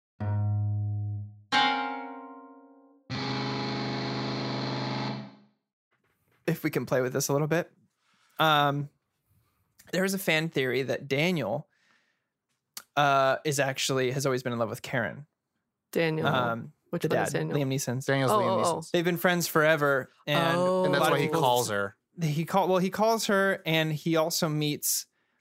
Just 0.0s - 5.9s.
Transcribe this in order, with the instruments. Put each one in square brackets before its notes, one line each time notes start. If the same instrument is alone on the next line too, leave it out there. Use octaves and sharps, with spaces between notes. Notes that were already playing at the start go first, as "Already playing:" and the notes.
[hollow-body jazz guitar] G#2
[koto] C4 C#4 A#4 C5 F5 F#5
[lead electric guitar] C3 G#3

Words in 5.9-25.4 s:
if we can play with this a little bit. Um, there is a fan theory that Daniel uh, is actually has always been in love with Karen. Daniel. Um, Which the dad, is Daniel? Liam Neeson's. Daniel's Oh, Liam oh, oh. They've been friends forever, and Oh. and that's why he calls her. He call well he calls her and he also meets